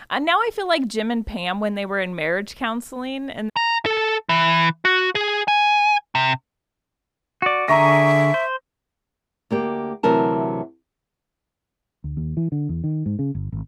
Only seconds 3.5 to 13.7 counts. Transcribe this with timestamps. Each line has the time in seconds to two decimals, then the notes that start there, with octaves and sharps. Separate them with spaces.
3.56 A#5
3.86 A4
4.29 E3
4.85 F#4
5.15 G#4
5.48 G#5
6.15 C3
7.42 F#4 D5
7.68 D3 G#4 E5 A#5 C#6 A#6
8.34 C5
9.51 D2 A#3 G4
10.03 D2 C3 E3 F#3 A#4 A5
12.04 D2
12.17 D#2
12.37 E3
12.52 D3
12.69 E2
12.84 D#3
13.06 G#2
13.19 C#3
13.35 G1
13.52 G#1